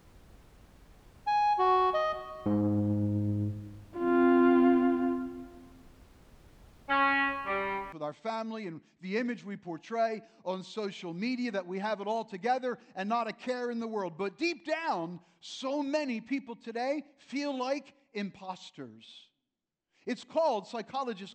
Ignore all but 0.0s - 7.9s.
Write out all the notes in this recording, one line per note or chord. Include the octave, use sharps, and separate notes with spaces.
G#5
F#4
D#5
G#2
C4 F4
C#4
G3